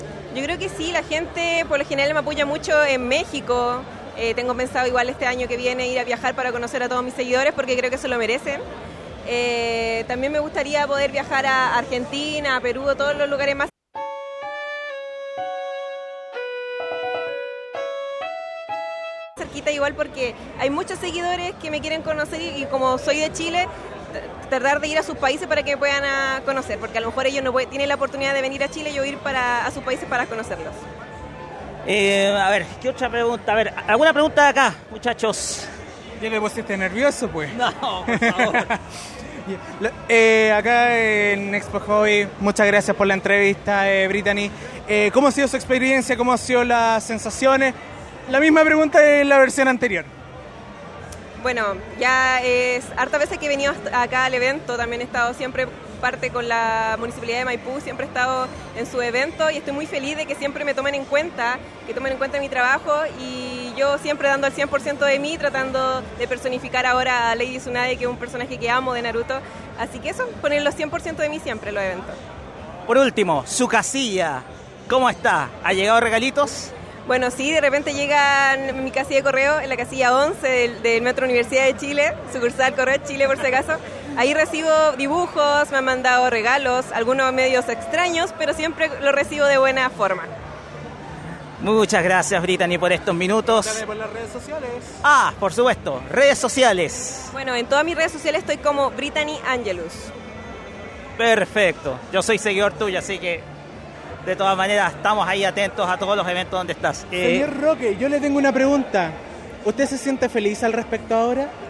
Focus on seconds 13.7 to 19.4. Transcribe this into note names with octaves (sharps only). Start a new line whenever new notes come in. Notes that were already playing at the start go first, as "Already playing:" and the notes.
C#5 A5
D5 G#5
C#5
F#5
B4
E5
E5
F#5
E5
C#5
C#5 E5
E5 F#5
E5 G#5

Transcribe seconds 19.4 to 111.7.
cerquita igual porque hay muchos seguidores que me quieren conocer y, y como soy de Chile, t- tratar de ir a sus países para que me puedan ah, conocer, porque a lo mejor ellos no pueden- tienen la oportunidad de venir a Chile y yo ir para, a sus países para conocerlos. Eh, a ver, ¿qué otra pregunta? A ver, ¿alguna pregunta de acá, muchachos? ¿Ya le pusiste nervioso, pues? No, por favor. Eh, acá en Expo Hobby, muchas gracias por la entrevista, eh, Brittany. Eh, ¿Cómo ha sido su experiencia? ¿Cómo han sido las sensaciones? La misma pregunta en la versión anterior. Bueno, ya es harta veces que he venido acá al evento, también he estado siempre parte con la Municipalidad de Maipú, siempre he estado en su evento y estoy muy feliz de que siempre me tomen en cuenta, que tomen en cuenta mi trabajo y yo siempre dando el 100% de mí, tratando de personificar ahora a Lady Tsunade, que es un personaje que amo de Naruto. Así que eso, poner los 100% de mí siempre en los eventos. Por último, su casilla, ¿cómo está? ¿Ha llegado regalitos? Bueno, sí, de repente llega en mi casilla de correo, en la casilla 11 del, del Metro Universidad de Chile, sucursal Correo Chile por si acaso. Ahí recibo dibujos, me han mandado regalos, algunos medios extraños, pero siempre lo recibo de buena forma. Muchas gracias, Brittany, por estos minutos. Dale por las redes sociales. Ah, por supuesto, redes sociales. Bueno, en todas mis redes sociales estoy como Brittany Angelus. Perfecto. Yo soy seguidor tuyo, así que de todas maneras estamos ahí atentos a todos los eventos donde estás. Eh, Señor Roque, yo le tengo una pregunta. ¿Usted se siente feliz al respecto ahora?